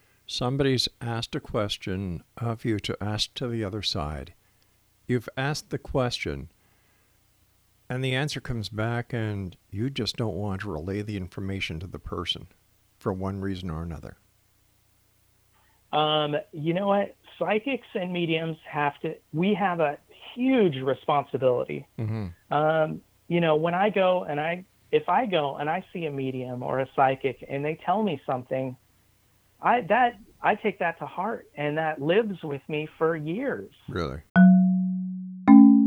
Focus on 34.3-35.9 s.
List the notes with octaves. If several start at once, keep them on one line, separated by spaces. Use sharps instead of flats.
F#3
A3 C#4